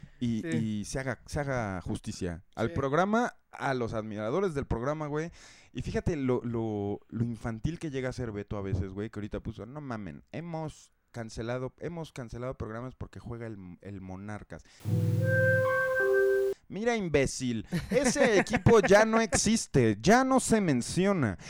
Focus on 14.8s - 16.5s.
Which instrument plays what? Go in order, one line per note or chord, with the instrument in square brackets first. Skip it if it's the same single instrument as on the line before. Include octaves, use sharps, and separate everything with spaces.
[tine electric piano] G#2 B2 E3
[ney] C5
[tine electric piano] C6 C#6
G4